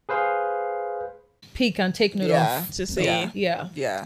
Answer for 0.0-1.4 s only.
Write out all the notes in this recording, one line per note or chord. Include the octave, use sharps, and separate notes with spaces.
G#4 B4 C5 F5